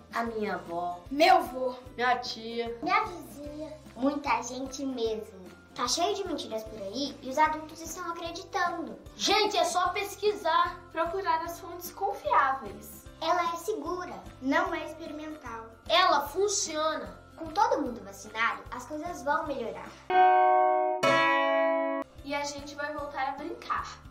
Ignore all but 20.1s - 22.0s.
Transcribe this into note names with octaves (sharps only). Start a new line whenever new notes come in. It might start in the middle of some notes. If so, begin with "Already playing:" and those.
Already playing: D#4 F#4
C#4 E4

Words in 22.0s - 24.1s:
e a gente vai voltar a brincar.